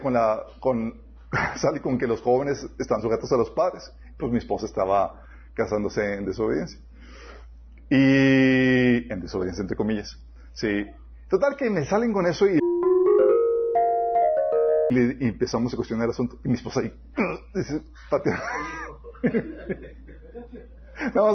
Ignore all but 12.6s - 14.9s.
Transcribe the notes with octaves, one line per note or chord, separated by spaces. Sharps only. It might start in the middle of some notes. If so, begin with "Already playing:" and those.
Already playing: F4
F#4
G#4
C5
A#4
F5
F5
D#5
C#5
A#4
D#5